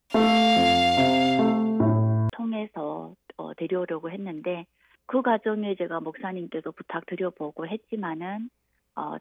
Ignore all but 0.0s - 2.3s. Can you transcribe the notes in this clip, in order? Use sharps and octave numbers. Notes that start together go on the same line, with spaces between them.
A3 F5
F2
C3
A3
A2